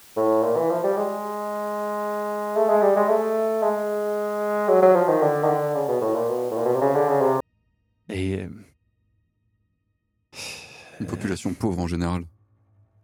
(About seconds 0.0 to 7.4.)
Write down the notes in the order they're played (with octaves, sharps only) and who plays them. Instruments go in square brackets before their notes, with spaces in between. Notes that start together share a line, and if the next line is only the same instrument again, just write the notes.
[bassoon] A2
A#2
E3
F3
G3
G#3
A3
G#3
G3
G#3
A3
G#3
F#3
F#3
F3
D#3
D3
D#3
D3
C#3
B2
A2
A#2
B2
A2
A#2
B2
C3
C#3
D3
C#3
C3